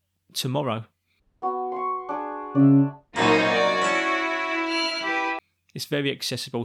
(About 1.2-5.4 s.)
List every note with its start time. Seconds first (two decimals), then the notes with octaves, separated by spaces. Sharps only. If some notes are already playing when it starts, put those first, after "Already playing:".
1.42 B3 F#4
1.72 C6 C#6
2.09 D4 G#4
2.55 C#3 D5 E5
3.16 C2 F#2 A#2 A#3 D#4 F#4 C5 C#5
3.50 D5
3.82 C#4 E4 A5
4.68 F6 F#6
5.03 G4 B4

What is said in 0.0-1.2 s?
tomorrow.